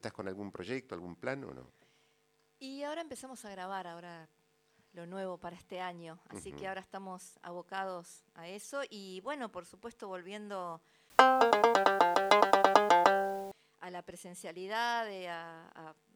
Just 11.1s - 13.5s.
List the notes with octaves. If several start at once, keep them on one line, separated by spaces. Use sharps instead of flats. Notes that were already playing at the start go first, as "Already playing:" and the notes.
C4
A#3
G#3
A#3
G3
G3
F3
G3
G#3
G3
G3
G3
G#3
F3
G3